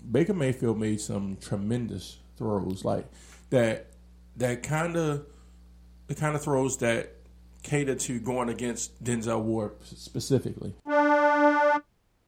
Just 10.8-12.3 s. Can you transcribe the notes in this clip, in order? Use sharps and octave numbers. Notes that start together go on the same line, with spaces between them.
D4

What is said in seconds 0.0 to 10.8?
Baker Mayfield made some tremendous throws like that. That kind of the kind of throws that cater to going against Denzel Ward specifically.